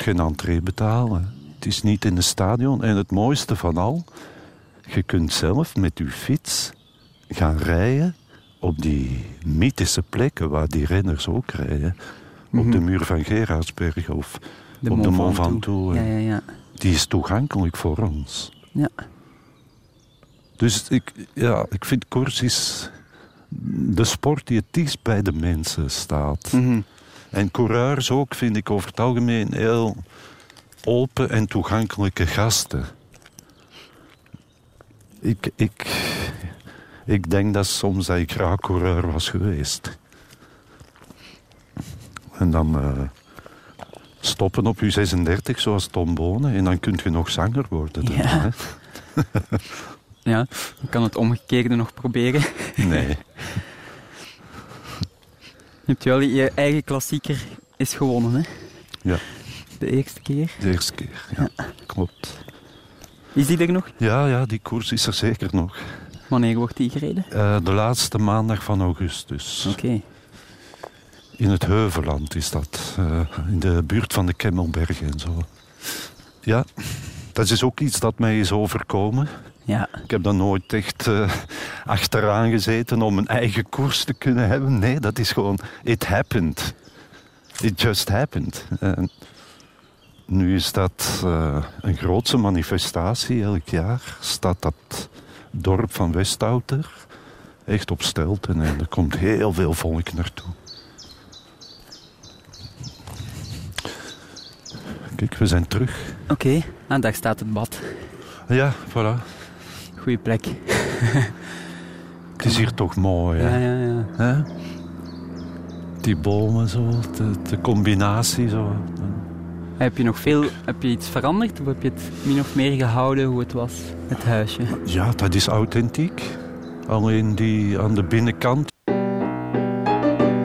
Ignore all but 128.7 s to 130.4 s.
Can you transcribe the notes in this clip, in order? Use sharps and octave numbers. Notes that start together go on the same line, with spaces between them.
B2 G3
B1
B2 G3
B1 G#4 G#5
D4 D5
B2 G3 D4 D5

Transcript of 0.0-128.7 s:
geen entree betalen. Het is niet in een stadion. En het mooiste van al, je kunt zelf met je fiets gaan rijden op die mythische plekken waar die renners ook rijden. Op de muur van Gerardsberg of de op de Mont Ventoux. Ventoux. Ja, ja, ja. Die is toegankelijk voor ons. Ja. Dus ik, ja, ik vind koers is de sport die het dichtst bij de mensen staat. Mhm. En coureurs ook vind ik over het algemeen heel open en toegankelijke gasten. Ik, ik, ik denk dat soms dat ik graag coureur was geweest. En dan eh, stoppen op je 36 zoals Tom Bonen en dan kun je nog zanger worden. Ja. hè? ja. Je kan het omgekeerde nog proberen. Nee. Je hebt wel je eigen klassieker is gewonnen, hè? Ja, De eerste keer. de eerste keer. Ja, klopt. Is die er nog? Ja, ja, die koers is er zeker nog. Wanneer wordt die gereden? Eh, de laatste maandag van augustus. Oké. In het Heuveland is dat. eh, in de buurt van de Kemmelbergen en zo. Ja, dat is ook iets dat mij is overkomen. Ja. Ik heb dan nooit echt eh, achteraan gezeten om een eigen koers te kunnen hebben. Nee, dat is gewoon... It happened. It just happened. En nu is dat eh, een grootse manifestatie. Elk jaar staat dat dorp van Westouter echt op stelten. En er komt heel veel volk naartoe. Kijk, we zijn terug. Oké. Ah, daar staat het bad. Ja, voilà. Goeie plek. Het is hier toch mooi, hè? Ja, ja, ja. Hè? Die bomen zo, de, de combinatie zo. Heb je nog veel... Heb je iets veranderd? Of heb je het min of meer gehouden hoe het was? Het huisje. Ja, dat is authentiek. Alleen die aan de binnenkant,